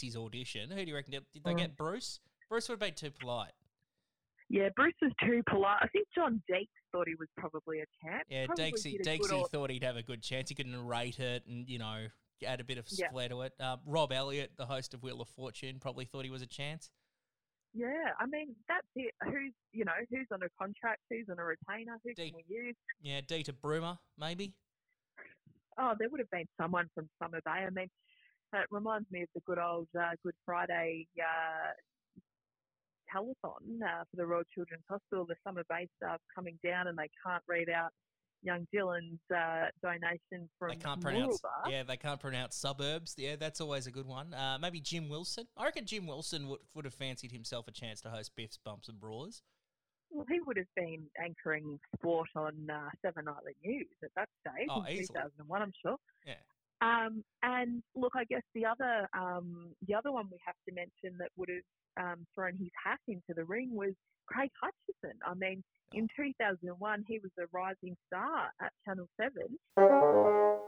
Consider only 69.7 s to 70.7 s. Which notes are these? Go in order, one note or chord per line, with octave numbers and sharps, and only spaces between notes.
G3
C#4
D3
G#2
G#3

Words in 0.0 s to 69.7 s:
his audition. Who do you reckon? Did, did they Mm. get Bruce? Bruce would have been too polite. Yeah, Bruce was too polite. I think John Deeks thought he was probably a champ. Yeah, Deeksy, did a good Deeksy thought he'd have a good chance. He could narrate it and, you know, add a bit of Yeah. flair to it. Uh, Rob Elliott, the host of Wheel of Fortune, probably thought he was a chance. Yeah, I mean that's it. Who's you know who's on a contract, who's on a retainer, who can we use? Yeah, Dieter Brummer, maybe. Oh, there would have been someone from Summer Bay. I mean, it reminds me of the good old uh, Good Friday uh, telethon uh, for the Royal Children's Hospital. The Summer Bay staff coming down and they can't read out young Dylan's uh, donation from They can't pronounce. Yeah, they can't pronounce suburbs. Yeah, that's always a good one. Uh, maybe Jim Wilson. I reckon Jim Wilson would would have fancied himself a chance to host Biff's Bumps and Brawlers. Well, he would have been anchoring sport on uh, Seven Nightly News at that stage Oh, in easily. 2001, I'm sure. Yeah. Um, and look, I guess the other um, the other one we have to mention that would have um, thrown his hat into the ring was Craig Hutchison. I mean. In 2001, he was a rising star at Channel 7.